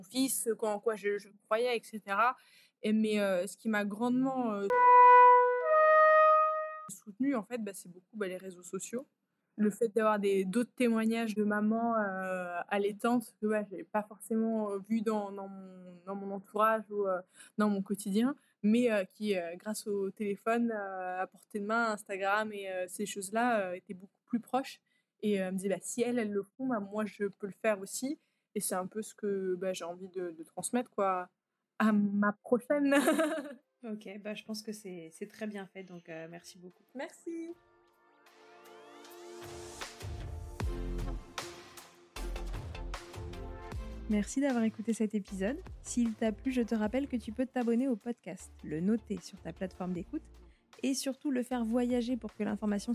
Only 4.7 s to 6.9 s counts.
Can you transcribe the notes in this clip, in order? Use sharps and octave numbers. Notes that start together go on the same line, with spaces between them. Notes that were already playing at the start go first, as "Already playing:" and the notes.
Already playing: B4
D#5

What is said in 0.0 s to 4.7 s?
fils, en quoi je, croyais, etc. Et, mais ce qui m'a grandement